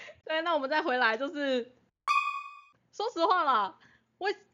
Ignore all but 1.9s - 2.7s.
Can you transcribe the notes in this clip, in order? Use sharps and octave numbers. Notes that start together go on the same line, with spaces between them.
C#6 D6 D#7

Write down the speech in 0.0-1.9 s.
对，那我们再回来，就是